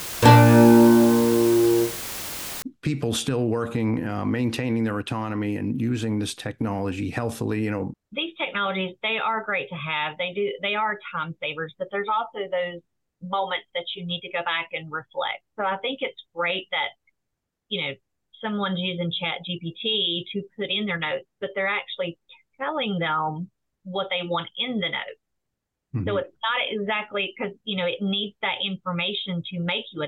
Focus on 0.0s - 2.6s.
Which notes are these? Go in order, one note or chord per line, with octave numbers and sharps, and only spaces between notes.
A#2 D4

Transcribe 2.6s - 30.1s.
people still working, uh, maintaining their autonomy and using this technology healthily? You know, these technologies they are great to have. They do they are time savers, but there's also those moments that you need to go back and reflect. So I think it's great that you know someone's using Chat GPT to put in their notes, but they're actually telling them what they want in the note. Mm-hmm. So it's not exactly because you know it needs that information to make you a